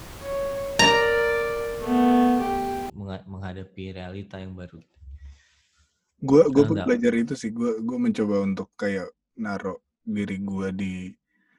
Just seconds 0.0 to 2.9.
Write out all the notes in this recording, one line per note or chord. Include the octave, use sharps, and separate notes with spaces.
C#5
A#4 D5 A#5
A3 B3
G4